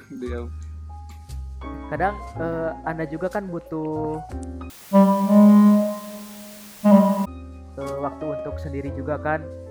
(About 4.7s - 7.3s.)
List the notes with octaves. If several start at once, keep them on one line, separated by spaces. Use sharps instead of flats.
G3
G#3
G#3
G3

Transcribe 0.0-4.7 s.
diam kadang eh, anda juga kan butuh